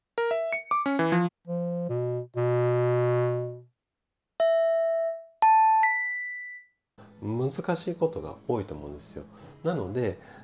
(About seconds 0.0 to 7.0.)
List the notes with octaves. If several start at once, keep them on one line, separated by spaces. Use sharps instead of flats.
A#4
E5
C#7
D6
C#4
E3
F3
F3
B2
B2
E5
A5
B6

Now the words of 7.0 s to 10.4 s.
難しいことが多いと思うんですよ。なので、